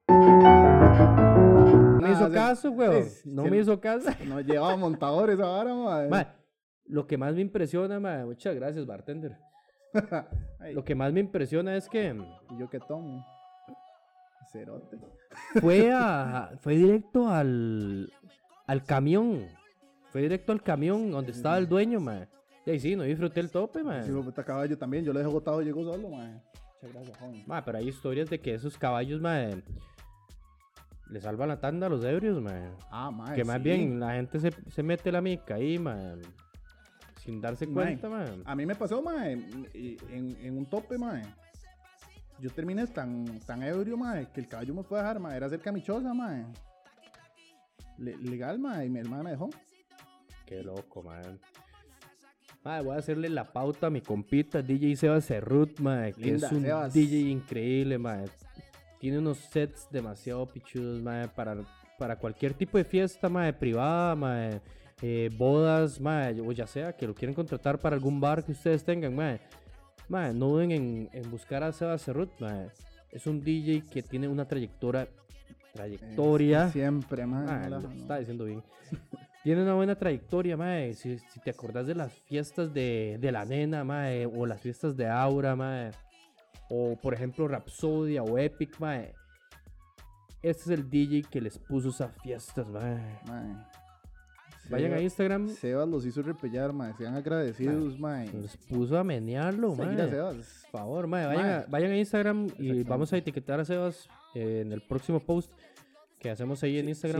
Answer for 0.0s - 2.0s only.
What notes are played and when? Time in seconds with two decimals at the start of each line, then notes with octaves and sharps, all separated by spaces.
0.09 F#3 A5
0.27 F#3 A5
0.41 A5
0.45 E2 F#5
0.64 C#3
0.81 A1
0.99 A1
1.17 A2 E5
1.35 F#3
1.55 B1
1.73 B2